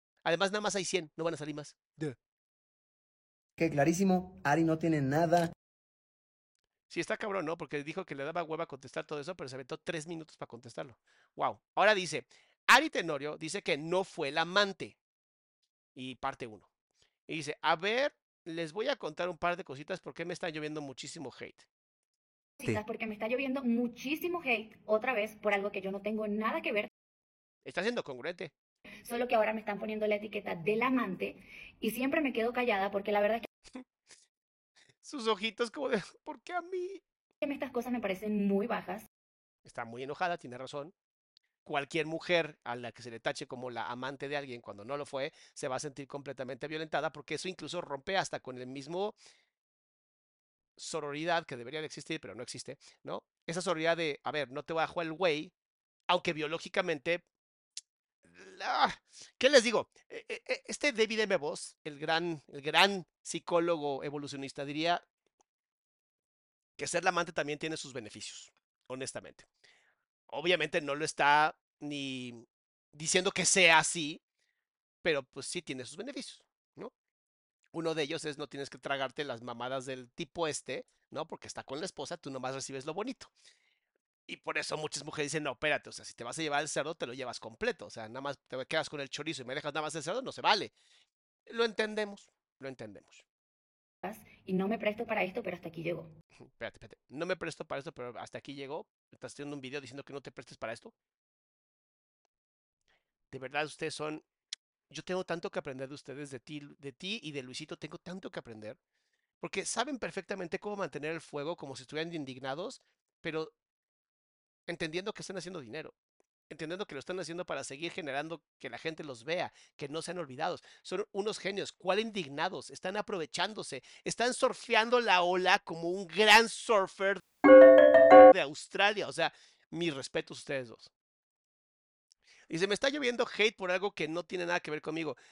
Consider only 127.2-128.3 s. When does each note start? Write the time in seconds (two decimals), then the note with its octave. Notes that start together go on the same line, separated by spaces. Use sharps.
127.44 D4 G4 C5 G5
127.61 E5
127.78 D5
127.94 E5
128.11 D4 G4 C5 F#5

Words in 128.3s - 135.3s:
de Australia. O sea, mis respetos a ustedes dos. Dice, me está lloviendo hate por algo que no tiene nada que ver conmigo.